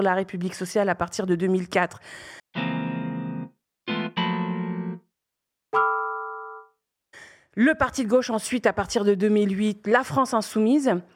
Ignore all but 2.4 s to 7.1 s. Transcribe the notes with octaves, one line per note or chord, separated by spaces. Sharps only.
C#2 E3 F3 G#3 A#3 C4
E3 G#3 A3 B3 F4
F3 F#3 A3 A#3 A4 B5
A4 G5 B5 D6 E6 F6